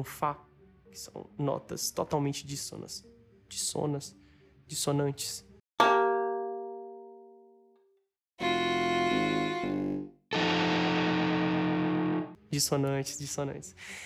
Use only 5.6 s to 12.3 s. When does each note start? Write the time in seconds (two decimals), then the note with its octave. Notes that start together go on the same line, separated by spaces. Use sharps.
5.80 A#3 G4 A5
8.40 F1 F4 F#4
9.11 G#1
9.62 G1
10.33 F3 D#4 A4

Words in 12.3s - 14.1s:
dissonantes, dissonantes.